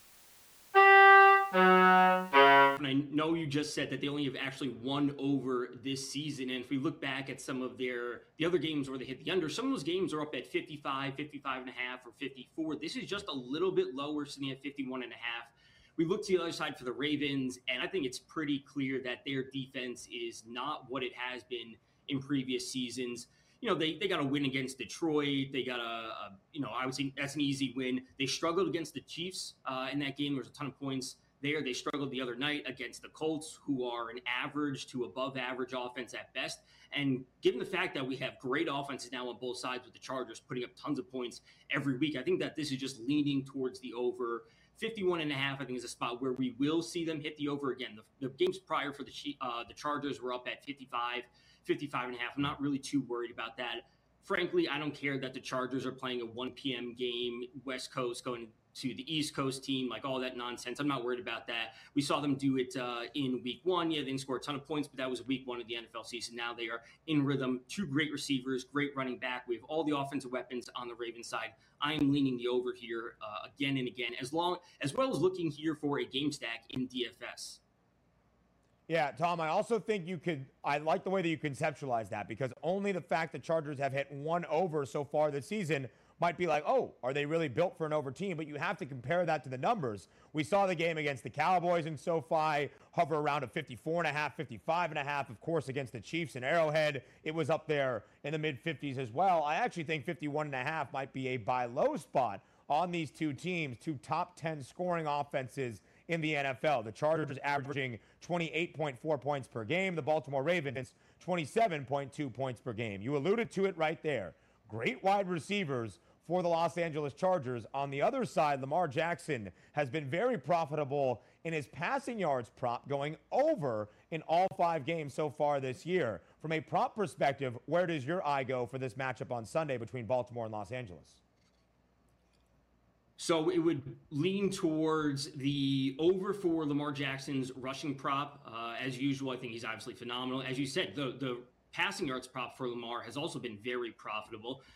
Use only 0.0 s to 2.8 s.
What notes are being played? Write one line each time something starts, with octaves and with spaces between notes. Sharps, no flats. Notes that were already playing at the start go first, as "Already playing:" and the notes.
G4
F#3
C#3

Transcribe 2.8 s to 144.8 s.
And I know you just said that they only have actually won over this season. And if we look back at some of their the other games where they hit the under, some of those games are up at 55, 55 and a half, or 54. This is just a little bit lower, sitting at 51 and a half. We look to the other side for the Ravens, and I think it's pretty clear that their defense is not what it has been in previous seasons you know, they, they got a win against Detroit. They got a, a, you know, I would say that's an easy win. They struggled against the Chiefs uh, in that game. There was a ton of points there. They struggled the other night against the Colts, who are an average to above average offense at best. And given the fact that we have great offenses now on both sides with the Chargers putting up tons of points every week, I think that this is just leaning towards the over. 51 and a half, I think, is a spot where we will see them hit the over again. The, the games prior for the uh, the Chargers were up at 55. 55 and a half. I'm not really too worried about that. Frankly, I don't care that the Chargers are playing a 1 p.m. game, West Coast going to the East Coast team, like all that nonsense. I'm not worried about that. We saw them do it uh, in week one. Yeah, they didn't score a ton of points, but that was week one of the NFL season. Now they are in rhythm. Two great receivers, great running back. We have all the offensive weapons on the Ravens side. I am leaning the over here uh, again and again, as long as well as looking here for a game stack in DFS. Yeah, Tom, I also think you could. I like the way that you conceptualize that because only the fact that Chargers have hit one over so far this season might be like, oh, are they really built for an over team? But you have to compare that to the numbers. We saw the game against the Cowboys in SoFi hover around a 54 and a half, 55 and a half. Of course, against the Chiefs in Arrowhead, it was up there in the mid 50s as well. I actually think 51 and a half might be a buy low spot on these two teams, two top 10 scoring offenses in the NFL. The Chargers averaging 28.4 points per game. The Baltimore Ravens 27.2 points per game. You alluded to it right there. Great wide receivers for the Los Angeles Chargers. On the other side, Lamar Jackson has been very profitable in his passing yards prop, going over in all five games so far this year. From a prop perspective, where does your eye go for this matchup on Sunday between Baltimore and Los Angeles? So it would lean towards the over for Lamar Jackson's rushing prop. Uh, as usual, I think he's obviously phenomenal. As you said, the the passing yards prop for Lamar has also been very profitable.